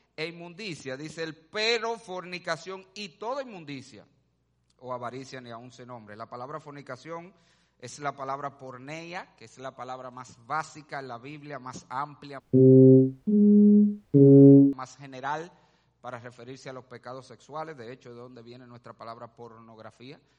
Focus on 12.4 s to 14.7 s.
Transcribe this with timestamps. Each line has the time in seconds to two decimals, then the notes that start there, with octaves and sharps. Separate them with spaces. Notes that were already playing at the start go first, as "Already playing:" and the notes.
12.53 C3
13.28 G#3
14.14 C#3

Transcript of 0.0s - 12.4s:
e inmundicia. Dice el pero, fornicación y toda inmundicia, o avaricia ni aún se nombre. La palabra fornicación es la palabra porneia, que es la palabra más básica en la Biblia, más amplia,